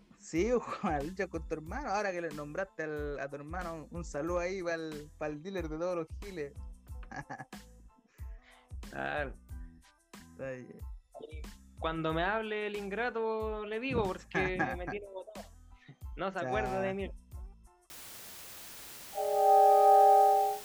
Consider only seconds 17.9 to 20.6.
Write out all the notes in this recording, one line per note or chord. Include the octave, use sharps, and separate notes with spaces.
G#4 D5 D#5 G5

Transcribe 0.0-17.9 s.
Sí, jugábamos a las luchas con tu hermano. Ahora que le nombraste a tu hermano, un saludo ahí para el, para el dealer de todos los giles. claro. Cuando me hable el ingrato, le digo porque me tiene botado. No se acuerda de mí.